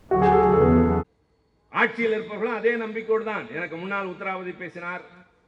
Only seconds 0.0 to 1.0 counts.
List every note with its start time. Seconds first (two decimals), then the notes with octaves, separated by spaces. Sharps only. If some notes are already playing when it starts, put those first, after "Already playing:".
0.11 D2 D3 F#3 F#4
0.22 G#4
0.32 A4
0.53 E2 C#3 F#3 B3 A4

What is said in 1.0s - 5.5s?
ஆட்சியில் இருப்பவர்களும் அதே நம்பிக்கையோடு தான் எனக்கு முன்னால் உத்தராவதி பேசினார்